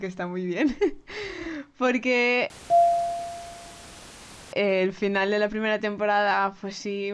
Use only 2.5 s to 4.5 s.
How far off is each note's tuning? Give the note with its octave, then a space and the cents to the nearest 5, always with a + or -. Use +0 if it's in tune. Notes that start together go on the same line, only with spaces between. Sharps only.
F5 -25